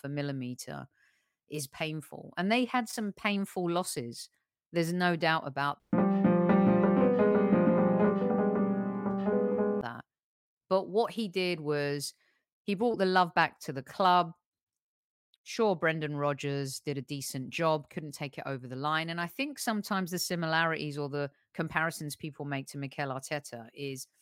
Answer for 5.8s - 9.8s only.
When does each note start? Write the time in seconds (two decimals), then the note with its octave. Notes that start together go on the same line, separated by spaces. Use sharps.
5.93 F3
5.98 G3
6.24 F3
6.49 G3
6.67 F3
6.83 G3
6.97 C4
7.00 B3
7.19 G#3
7.35 G3
7.52 F3
7.67 F3
7.78 G3
8.00 G#3
8.04 G3
8.21 B3
8.30 G3
8.38 G#3
8.55 G3
9.06 G3
9.26 G#3
9.32 B3
9.52 B3
9.58 G#3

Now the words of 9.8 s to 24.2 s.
that. But what he did was he brought the love back to the club. Sure, Brendan Rodgers did a decent job, couldn't take it over the line. And I think sometimes the similarities or the comparisons people make to Mikel Arteta is